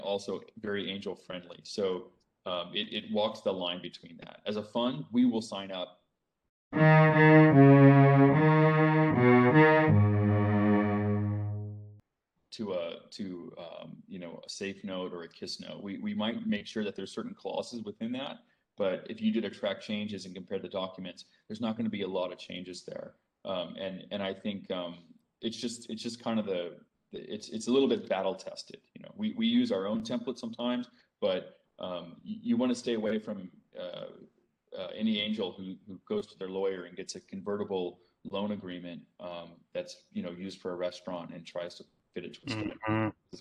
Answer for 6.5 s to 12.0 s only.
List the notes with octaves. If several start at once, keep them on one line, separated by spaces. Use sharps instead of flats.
D#3
D#3
C#3
D#3
B2
D#3
G#2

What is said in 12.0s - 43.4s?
to a to um, you know a safe note or a kiss note. We we might make sure that there's certain clauses within that, but if you did a track changes and compare the documents, there's not going to be a lot of changes there. Um, and and I think um, it's just it's just kind of the it's it's a little bit battle tested. You know, we we use our own template sometimes, but um, you, you want to stay away from uh, uh, any angel who, who goes to their lawyer and gets a convertible loan agreement um, that's you know used for a restaurant and tries to fit it to a store. Mm-hmm. It's